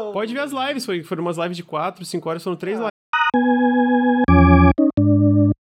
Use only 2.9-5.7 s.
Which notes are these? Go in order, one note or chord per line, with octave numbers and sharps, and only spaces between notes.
A#5 D#6 F#6
B3 G#5
E2 F3 C#4 G#5 D6
C#4 D#4
G#2 D4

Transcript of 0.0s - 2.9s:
Pode ver as lives, foi, foram umas lives de 4, 5 horas, foram 3 ah,